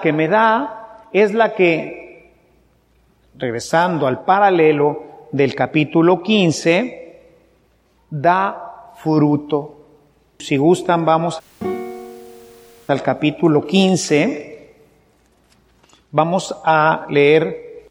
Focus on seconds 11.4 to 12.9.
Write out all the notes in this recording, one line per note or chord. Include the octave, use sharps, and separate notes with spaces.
A#3 F#4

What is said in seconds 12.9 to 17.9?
al capítulo 15 Vamos a leer